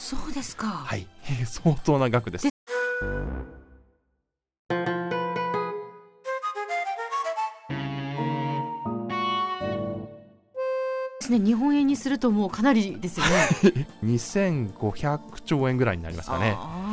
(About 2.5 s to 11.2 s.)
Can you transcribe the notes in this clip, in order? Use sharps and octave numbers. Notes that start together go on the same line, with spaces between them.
B4
G1
C2
F3
F3
B4
B4
G#4
C5
D#6
G#4
F5
G5
A#4
C#6
E5
A5
C2 C#3
D#3 A#3 A#4 A#5
A#2 G#3 D#6
F#4 C#6
G1 A2 D5
C5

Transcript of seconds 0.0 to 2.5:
そうですか、はい、相当な額ですで。